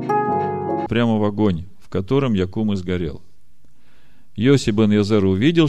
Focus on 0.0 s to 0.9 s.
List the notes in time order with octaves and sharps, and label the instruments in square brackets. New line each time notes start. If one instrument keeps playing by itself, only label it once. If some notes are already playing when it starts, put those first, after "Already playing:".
Already playing: [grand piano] C3 D#3 F#3 A#3
[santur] G#4
[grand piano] G2 D3 F#3
E3 G#3 C#4 F4